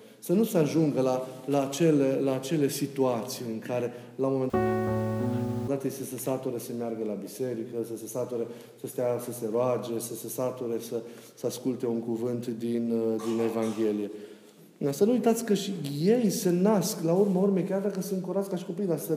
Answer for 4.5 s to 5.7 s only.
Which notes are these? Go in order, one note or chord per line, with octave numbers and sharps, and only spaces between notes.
A2 F#4
A2
B2